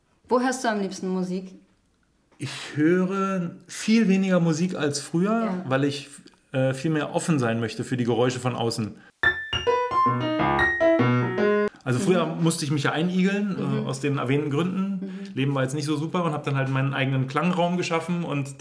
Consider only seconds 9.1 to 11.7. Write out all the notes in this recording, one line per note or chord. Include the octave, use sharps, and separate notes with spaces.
A6
F7
B4
C6
B2
D#4
C#2
A#6
E4
B2
F#3
G#3